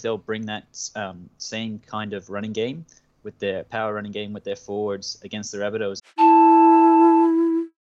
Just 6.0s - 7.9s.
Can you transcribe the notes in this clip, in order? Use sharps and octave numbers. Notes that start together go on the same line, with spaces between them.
E4 A5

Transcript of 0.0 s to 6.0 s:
they'll bring that um, same kind of running game with their power running game with their forwards against the Rabbitohs,